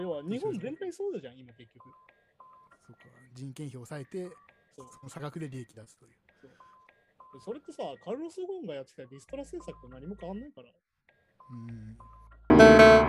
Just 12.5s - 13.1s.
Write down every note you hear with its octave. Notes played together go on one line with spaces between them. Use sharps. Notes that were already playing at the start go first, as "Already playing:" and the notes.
Already playing: D2 C3 D#3 A#3
A3
A3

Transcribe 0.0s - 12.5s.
要は日本全体そうだじゃん、今結局。そうか、人件費を抑えて、その差額で利益出すという。でそれってさ、カルロス・ゴーンがやってたリストラ政策と何も変わんないから。うん、